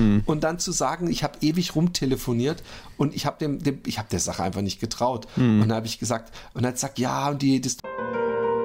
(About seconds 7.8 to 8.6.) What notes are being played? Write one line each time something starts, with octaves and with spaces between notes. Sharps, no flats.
G3 C5
A#2 B4
G3 A#4
A#2 A#4
A#2 A#4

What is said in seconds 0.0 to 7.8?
und dann zu sagen, ich habe ewig rumtelefoniert und ich habe dem, dem, ich habe der Sache einfach nicht getraut. Und dann habe ich gesagt, und dann hat sie gesagt, ja, und die, das ist